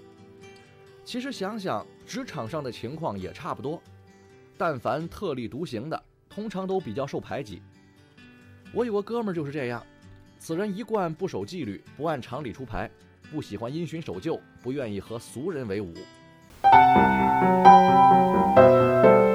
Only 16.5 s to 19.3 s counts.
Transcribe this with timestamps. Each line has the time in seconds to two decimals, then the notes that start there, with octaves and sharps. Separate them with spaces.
16.64 G5
16.72 C3 F#5 A5
16.96 C2
17.19 C3
17.42 F#3
17.65 F#3 G5 B5
17.88 C3
18.11 F#3
18.34 C2
18.56 B2 C5 E5
18.80 B2
19.03 G3 A4 C5